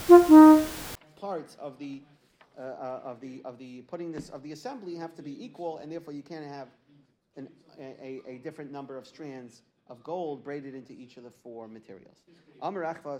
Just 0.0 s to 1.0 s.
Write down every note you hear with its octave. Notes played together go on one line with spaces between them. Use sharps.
F4
D#4